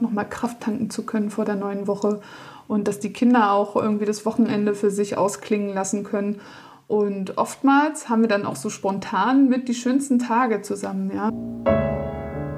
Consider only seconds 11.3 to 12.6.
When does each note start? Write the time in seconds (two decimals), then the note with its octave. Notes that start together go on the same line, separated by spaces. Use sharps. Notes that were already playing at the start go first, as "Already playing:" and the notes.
Already playing: A#1 A#2
11.66 E1 D2 D3 C#5 E5
12.32 D3